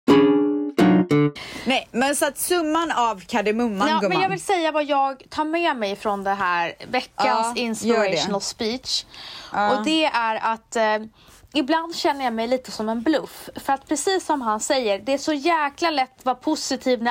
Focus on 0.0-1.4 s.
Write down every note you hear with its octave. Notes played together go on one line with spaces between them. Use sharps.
C#4 D4 G#4 B5
F#3 D4 D#4 F4
D3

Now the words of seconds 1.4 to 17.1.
Nej, men så att summan av kardemumman Ja, gumman. men jag vill säga vad jag tar med mig från det här veckans Ja, inspirational speech. Och det är att eh, ibland känner jag mig lite som en bluff. För att precis som han säger, det är så jäkla lätt att vara positiv när